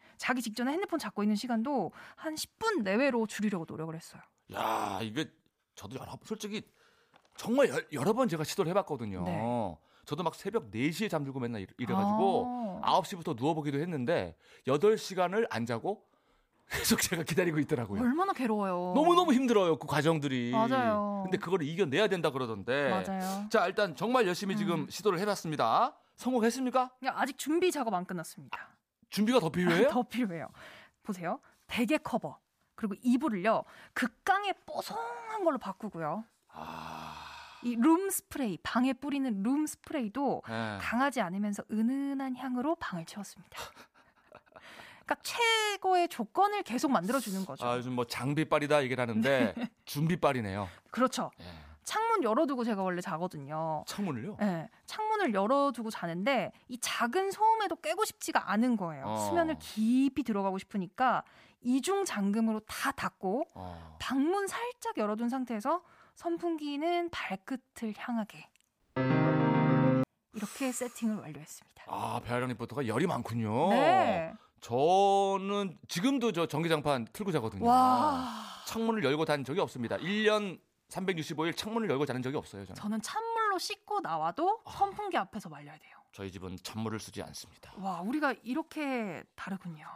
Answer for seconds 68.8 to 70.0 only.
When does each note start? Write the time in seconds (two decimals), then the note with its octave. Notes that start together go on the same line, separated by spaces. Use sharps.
68.96 C3
69.10 D#3
69.25 C3
69.40 A#3
69.54 D#3
69.69 C3
69.83 C4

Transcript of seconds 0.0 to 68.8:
자기 직전에 핸드폰 잡고 있는 시간도 한 10분 내외로 줄이려고 노력을 했어요. 야, 이게 저도 여러 솔직히 정말 여, 여러 번 제가 시도를 해봤거든요. 네. 저도 막 새벽 4시에 잠들고 맨날 이래- 이래가지고 아. 9시부터 누워보기도 했는데 8시간을 안 자고 계속 제가 기다리고 있더라고요. 얼마나 괴로워요. 너무너무 힘들어요, 그 과정들이. 맞아요. 근데 그걸 이겨내야 된다 그러던데. 맞아요. 자, 일단 정말 열심히 지금 시도를 해봤습니다. 성공했습니까? 아직 준비 작업 안 끝났습니다. 준비가 더 필요해요? 더 필요해요. 보세요. 베개 커버. 그리고 이불을요. 극강의 뽀송한 걸로 바꾸고요. 아. 이룸 스프레이, 방에 뿌리는 룸 스프레이도 네. 강하지 않으면서 은은한 향으로 방을 채웠습니다. 그러니까 최고의 조건을 계속 만들어주는 거죠. 아, 요즘 뭐 장비빨이다 얘기를 하는데 준비빨이네요. 그렇죠. 예. 창문 열어두고 제가 원래 자거든요. 창문을요? 네, 창문을 열어두고 자는데 이 작은 소음에도 깨고 싶지가 않은 거예요. 어. 수면을 깊이 들어가고 싶으니까 이중 잠금으로 다 닫고 어. 방문 살짝 열어둔 상태에서 선풍기는 발끝을 향하게